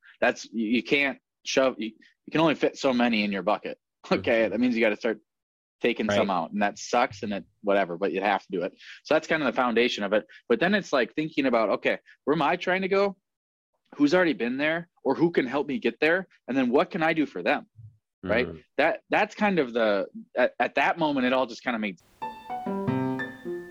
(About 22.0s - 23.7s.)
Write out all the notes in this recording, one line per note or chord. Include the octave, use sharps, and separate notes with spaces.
A5
F#5
G3
C3
A6
F3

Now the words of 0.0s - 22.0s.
That's you, you can't shove. You, you can only fit so many in your bucket. Okay, that means you got to start taking some out, and that sucks, and it whatever. But you have to do it. So that's kind of the foundation of it. But then it's like thinking about okay, where am I trying to go? Who's already been there, or who can help me get there, and then what can I do for them? right Mm. that that's kind of the at, at that moment it all just kind of made